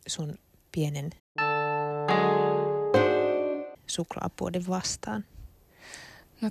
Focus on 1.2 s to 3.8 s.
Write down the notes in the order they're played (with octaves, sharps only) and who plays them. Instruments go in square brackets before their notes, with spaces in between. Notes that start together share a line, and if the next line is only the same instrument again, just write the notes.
[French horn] D3 [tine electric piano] A5 E6
[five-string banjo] F#3 G#3 [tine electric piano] G#4
[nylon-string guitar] D4 D#4 F#4 [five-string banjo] C5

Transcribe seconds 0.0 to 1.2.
sun pienen